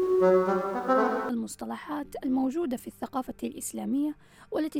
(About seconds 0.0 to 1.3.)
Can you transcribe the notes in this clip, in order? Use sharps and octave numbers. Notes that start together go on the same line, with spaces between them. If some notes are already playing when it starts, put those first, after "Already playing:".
Already playing: F#4
F#3
G3
B3
C4
A3
B3